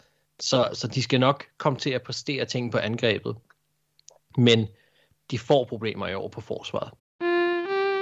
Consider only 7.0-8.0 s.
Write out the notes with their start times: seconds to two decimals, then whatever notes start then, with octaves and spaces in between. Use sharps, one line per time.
7.21 F4
7.68 G4